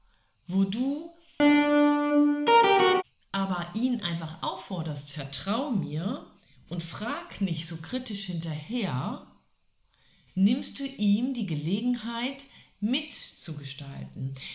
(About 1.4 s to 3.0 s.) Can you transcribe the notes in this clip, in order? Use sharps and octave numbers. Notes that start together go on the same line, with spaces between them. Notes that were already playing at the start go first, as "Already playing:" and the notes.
Already playing: D4
A#4
G4
F#4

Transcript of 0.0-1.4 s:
wo du